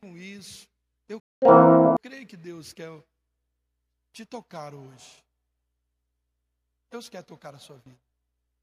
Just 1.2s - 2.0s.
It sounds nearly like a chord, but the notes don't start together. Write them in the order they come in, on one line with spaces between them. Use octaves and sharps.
C4 A#3 E3